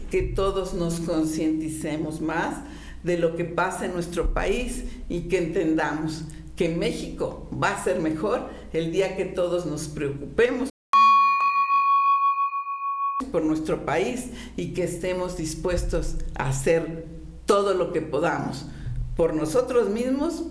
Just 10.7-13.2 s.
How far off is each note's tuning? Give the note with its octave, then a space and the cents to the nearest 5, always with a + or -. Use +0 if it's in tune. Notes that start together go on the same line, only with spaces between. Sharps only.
C#6 +5
C#6 +15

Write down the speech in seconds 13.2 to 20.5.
por nuestro país y que estemos dispuestos a hacer todo lo que podamos por nosotros mismos,